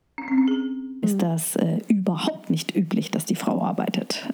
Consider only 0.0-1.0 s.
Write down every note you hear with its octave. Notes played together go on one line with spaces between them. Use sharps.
C#4
C4
C#4
G#4